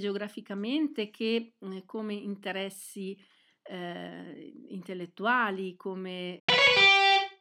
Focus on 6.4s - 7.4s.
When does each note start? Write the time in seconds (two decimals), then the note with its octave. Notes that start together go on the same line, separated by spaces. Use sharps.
6.50 B4
6.59 C#5
6.67 B4
6.76 G4